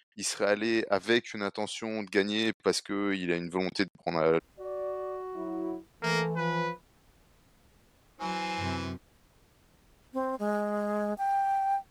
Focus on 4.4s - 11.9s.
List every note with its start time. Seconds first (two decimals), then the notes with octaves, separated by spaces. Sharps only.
4.59 F#4 D5
5.35 F#3 E4
6.02 E3 A3 A#3
6.37 F3 B4
8.20 E3 F#3 C4 G#5
8.58 F#2 C3
10.14 C4
10.39 G#3
11.18 G5